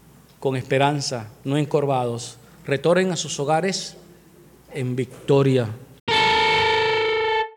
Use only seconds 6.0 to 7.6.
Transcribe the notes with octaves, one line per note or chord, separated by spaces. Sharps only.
A4 A#4